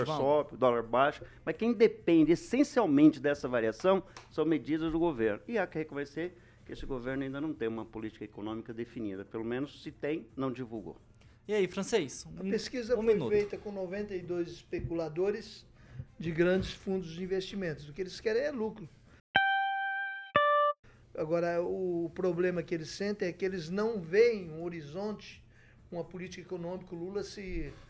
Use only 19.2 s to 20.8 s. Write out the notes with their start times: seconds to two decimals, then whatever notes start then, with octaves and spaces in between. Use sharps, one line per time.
19.36 G5
20.36 D5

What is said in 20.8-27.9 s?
Agora, o problema que eles sentem é que eles não veem um horizonte, uma política econômica. O Lula se,